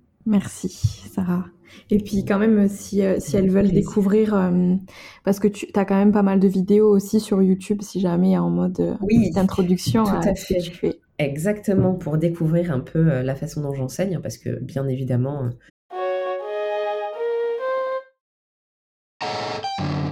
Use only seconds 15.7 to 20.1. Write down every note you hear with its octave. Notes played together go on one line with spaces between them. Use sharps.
F#4 C#5
G#4 D#5
A#4
C5
G#4 A4 D#5 F#5 A#5
G5
F#2 D3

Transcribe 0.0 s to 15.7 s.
Merci Sarah. Et puis quand même, si, euh, si elles veulent découvrir, euh, parce que tu as quand même pas mal de vidéos aussi sur YouTube, si jamais en mode euh, oui, introduction tout à, fait. tu fais. Exactement, pour découvrir un peu la façon dont j'enseigne, parce que bien évidemment,